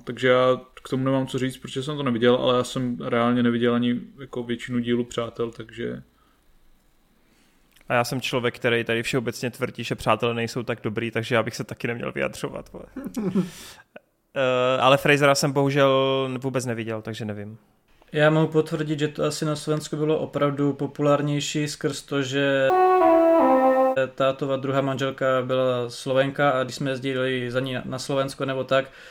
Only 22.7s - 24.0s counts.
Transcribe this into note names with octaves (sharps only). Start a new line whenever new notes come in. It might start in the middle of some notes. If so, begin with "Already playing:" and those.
Already playing: F#4
E4
C4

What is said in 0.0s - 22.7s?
Takže já k tomu nemám co říct, protože jsem to neviděl, ale já jsem reálně neviděl ani jako většinu dílu Přátel, takže A já jsem člověk, který tady všeobecně tvrdí, že přátelé nejsou tak dobrý, takže já bych se taky neměl vyjadřovat. uh, ale Frasera jsem bohužel vůbec neviděl, takže nevím. Já mohu potvrdit, že to asi na Slovensku bylo opravdu populárnější skrz to, že